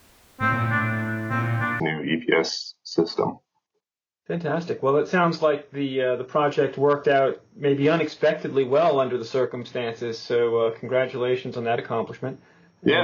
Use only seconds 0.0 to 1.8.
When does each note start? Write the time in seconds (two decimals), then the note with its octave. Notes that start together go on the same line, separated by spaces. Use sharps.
0.40 A2 C4
0.52 A#2
0.66 A2
0.71 D4
1.30 A#2 C4
1.60 A#2 D4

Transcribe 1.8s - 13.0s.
new EPS system. Fantastic. Well, it sounds like the uh, the project worked out maybe unexpectedly well under the circumstances. So, uh, congratulations on that accomplishment. Yeah,